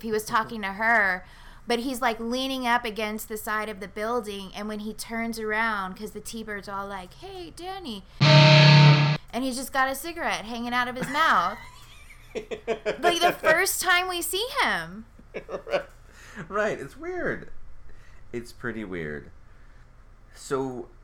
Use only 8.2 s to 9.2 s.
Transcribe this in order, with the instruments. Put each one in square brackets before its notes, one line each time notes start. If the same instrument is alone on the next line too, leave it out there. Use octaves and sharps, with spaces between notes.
[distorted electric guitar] D3 D#5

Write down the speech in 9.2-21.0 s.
and he's just got a cigarette hanging out of his mouth. like the first time we see him. right, it's weird. It's pretty weird. So,